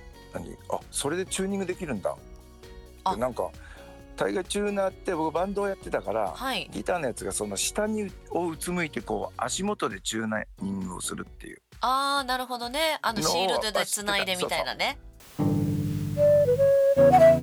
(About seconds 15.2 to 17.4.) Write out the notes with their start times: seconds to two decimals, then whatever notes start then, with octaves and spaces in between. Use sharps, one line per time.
15.39 A1 G2 D3
16.18 D5
16.46 B4
16.58 C#5
16.96 E2 C#3 E3 B3 C#5
17.12 F#5
17.20 E5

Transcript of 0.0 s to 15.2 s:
何？あそれでチューニングできるんだあでなんか大概チューナーって僕バンドをやってたから、はい。ギターのやつがその下にをうつむいてこう足元でチューニングをするっていうああなるほどね。あのシールドでつないでみたいなね。